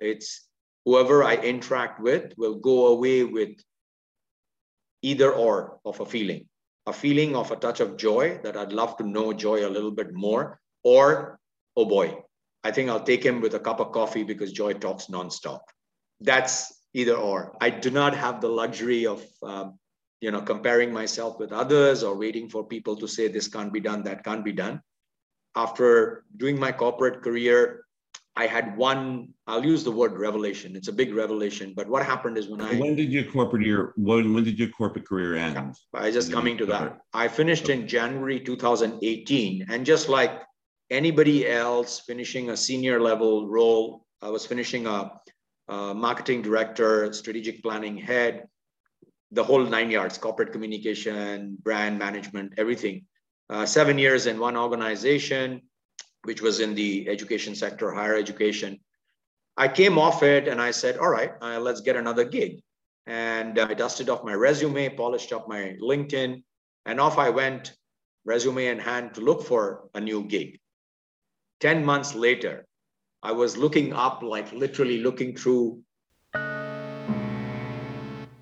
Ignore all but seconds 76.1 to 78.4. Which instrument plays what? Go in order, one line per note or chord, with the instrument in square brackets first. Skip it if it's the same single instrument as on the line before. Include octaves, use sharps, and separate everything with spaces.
[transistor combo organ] C#3 A3 [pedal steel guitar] D#5 F#6
[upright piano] C#2 G#2 [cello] B2